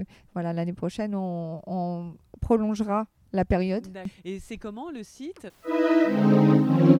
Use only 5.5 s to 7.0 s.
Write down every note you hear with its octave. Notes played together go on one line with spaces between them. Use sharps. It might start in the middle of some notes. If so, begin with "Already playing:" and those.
D#4 E4 B4 D#5 E5
D3 G#3 C4 D#4
D#3 F3 C4 C#4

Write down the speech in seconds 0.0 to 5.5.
voilà, l'année prochaine, on, on prolongera la période. Et c'est comment le site?